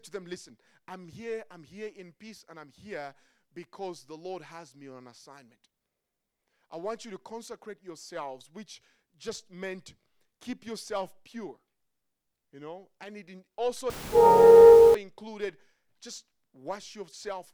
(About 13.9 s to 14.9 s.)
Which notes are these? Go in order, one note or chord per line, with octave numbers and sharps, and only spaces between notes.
D2 C#3 F#3 G#4 A#4